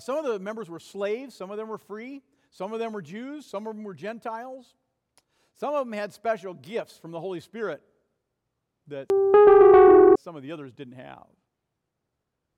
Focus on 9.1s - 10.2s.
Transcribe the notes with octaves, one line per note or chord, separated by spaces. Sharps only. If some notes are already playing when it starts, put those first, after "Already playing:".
Already playing: G4
G#4
G4
F#4
F#4
E4